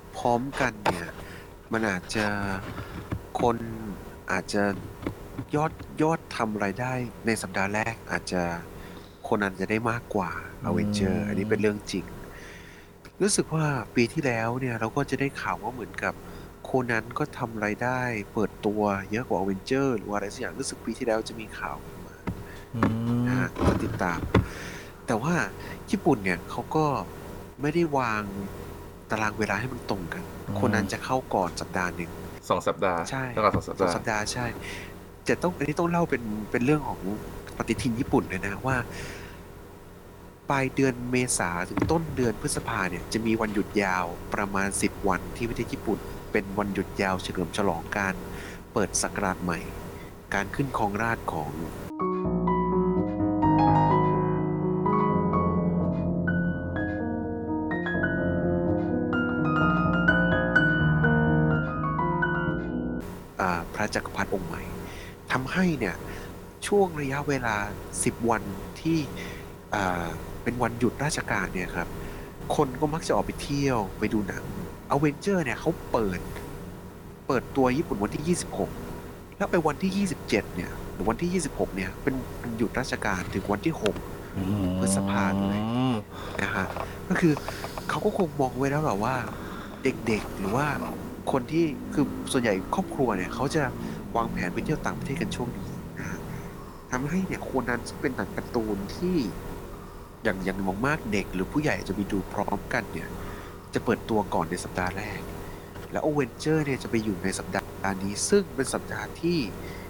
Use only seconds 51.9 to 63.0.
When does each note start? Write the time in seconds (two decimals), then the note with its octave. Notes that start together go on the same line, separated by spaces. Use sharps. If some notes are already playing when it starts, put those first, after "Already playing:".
Already playing: D#4
52.00 F#3 C#6
52.24 A#1
52.47 F#3 B5
52.72 F#3
52.96 G#2
53.19 G#2
53.42 G#1 A#5
53.59 G#5
53.67 G#1
53.75 A#5
53.90 F#3 B5
54.14 F#3
54.38 G#1
54.62 F#3
54.85 G#3 B5
54.93 C#6
55.00 B5
55.09 F2
55.32 F1 C#6
55.56 F2
55.80 F#1
56.04 F3
56.27 F2 F#6
56.51 F2
56.75 G#2 G#6
57.00 A#3
57.23 A#3
57.48 D#4
57.71 F3 A#6
57.86 G#6
57.94 F#1
58.03 F#6
58.18 F2
58.43 F3
58.66 G#2
58.89 B3
59.13 B3 F6
59.29 F6
59.38 D#3
59.45 D#6
59.56 F6
59.60 A#1 D#6
59.70 F6
59.77 D#6
59.85 A#1
59.93 F6
60.08 A#1 F#6
60.32 A#1 G#6
60.55 D#3 F#6
60.79 D#2
61.03 A#3 F#6
61.27 D#2
61.51 G#1 F6
61.67 D#6
61.75 G#1
61.83 C#6
61.99 F3 B5
62.11 A#5
62.22 F3 F#6
62.35 F6
62.46 B1
62.71 B3